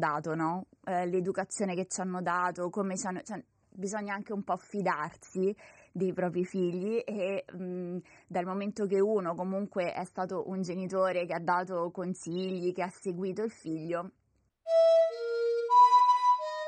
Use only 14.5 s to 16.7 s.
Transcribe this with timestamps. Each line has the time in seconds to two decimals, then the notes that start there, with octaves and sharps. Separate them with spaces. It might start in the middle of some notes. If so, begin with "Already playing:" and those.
14.67 E5
15.10 A#4
15.69 B5
16.07 B5
16.40 D#5